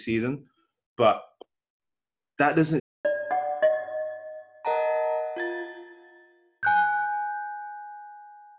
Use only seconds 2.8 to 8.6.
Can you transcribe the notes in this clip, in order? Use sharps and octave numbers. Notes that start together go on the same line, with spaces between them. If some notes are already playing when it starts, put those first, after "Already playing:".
D5
F#5
D#5
A#4 D#5 F#5 A5 A#5
F4 G#6 A6
G#5 F#6 G6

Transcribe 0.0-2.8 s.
season, but that doesn't